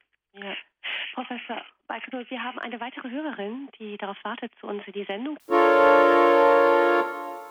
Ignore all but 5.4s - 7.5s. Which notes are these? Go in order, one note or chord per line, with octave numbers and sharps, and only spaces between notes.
D4 F4 A4 A#4 C#5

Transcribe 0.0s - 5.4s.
Ja. Professor Balkenol, wir haben eine weitere Hörerin, die darauf wartet, zu uns in die Sendung